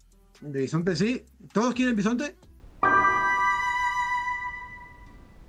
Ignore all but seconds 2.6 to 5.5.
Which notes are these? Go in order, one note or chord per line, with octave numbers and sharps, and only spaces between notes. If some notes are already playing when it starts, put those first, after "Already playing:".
B5 D6 G6